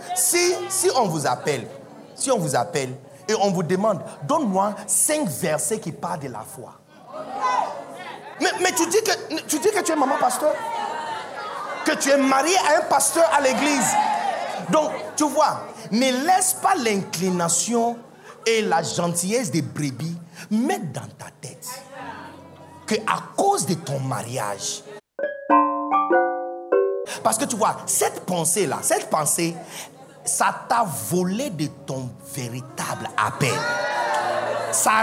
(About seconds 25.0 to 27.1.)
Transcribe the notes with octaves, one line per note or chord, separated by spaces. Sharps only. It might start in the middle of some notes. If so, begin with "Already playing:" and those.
C#5 D5
D4 C#5 F5 A5 A#5 C6
G5 A5 D6
F4 C5 F#5
G4 B4 C#5